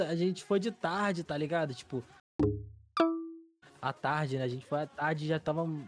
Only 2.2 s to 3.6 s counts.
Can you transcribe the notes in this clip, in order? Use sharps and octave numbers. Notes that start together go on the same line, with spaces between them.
D2 G#2
E4 D6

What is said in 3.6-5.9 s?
à tarde, né? A gente foi à tarde já tava